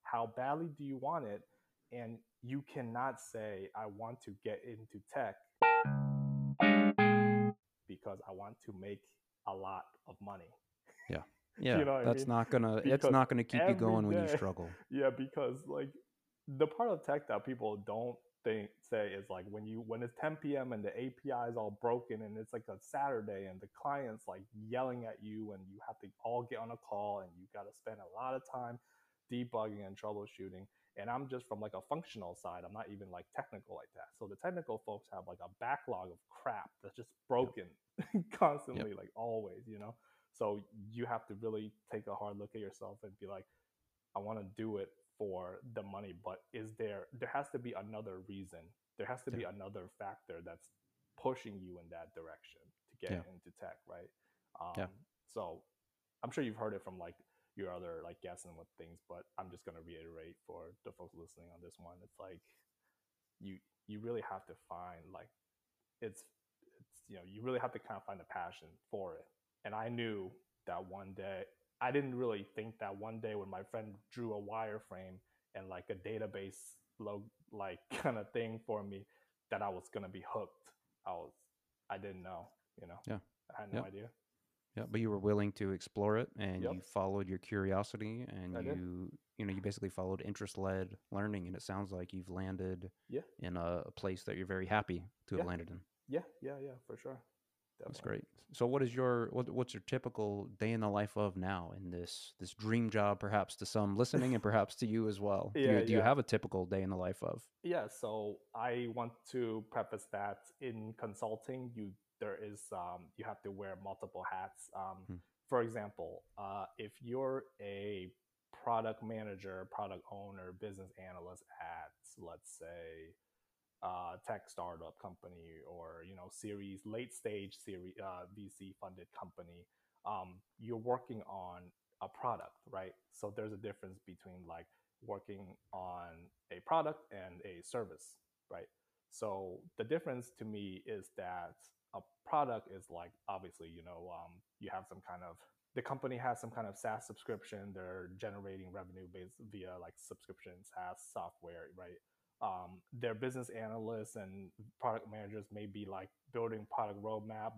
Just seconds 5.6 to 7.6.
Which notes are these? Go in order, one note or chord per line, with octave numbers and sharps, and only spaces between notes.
A#4 G5 A5
C#2
G3 G#3 D4 C#5 D#5 F5
A#2 G#3 G#4 G5